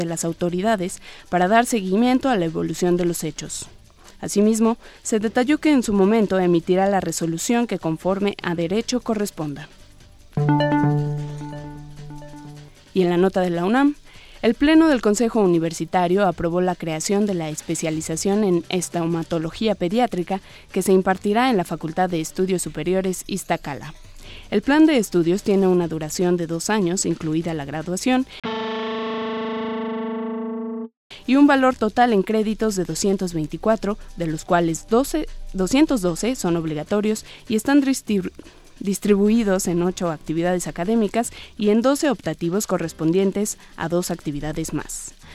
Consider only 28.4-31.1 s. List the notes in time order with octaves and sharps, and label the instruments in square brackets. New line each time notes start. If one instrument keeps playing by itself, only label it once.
[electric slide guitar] A#3 A4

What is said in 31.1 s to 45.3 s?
y un valor total en créditos de 224, de los cuales 12, 212 son obligatorios y están distribuidos en ocho actividades académicas y en 12 optativos correspondientes a dos actividades más.